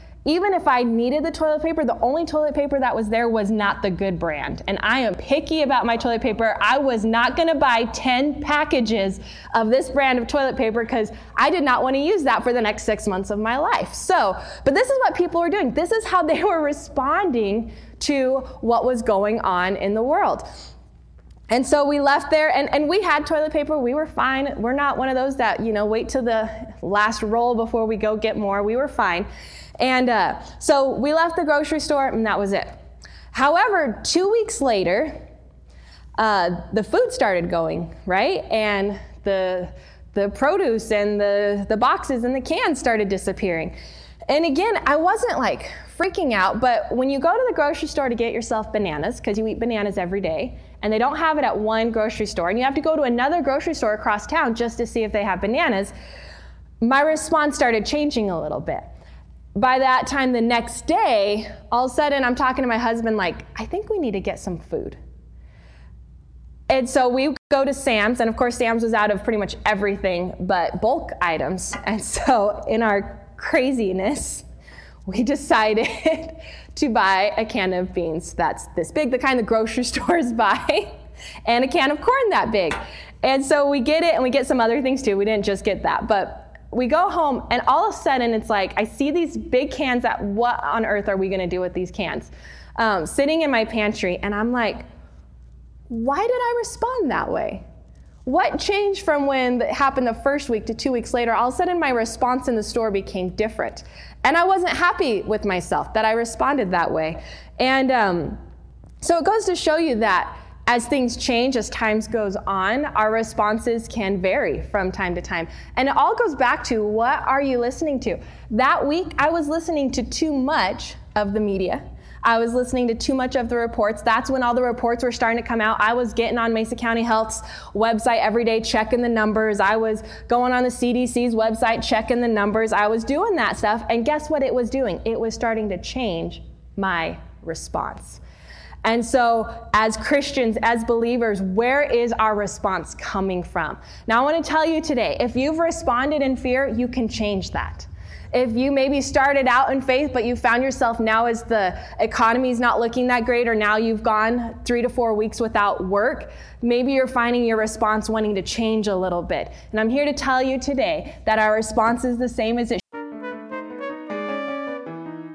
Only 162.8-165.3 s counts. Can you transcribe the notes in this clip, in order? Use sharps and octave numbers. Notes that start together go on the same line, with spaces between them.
D4 A#4
A3
B4
A3
D#4 C5
B3
C#5
D#4
G#3 D5
C#4
C#4
B3
E3
D#4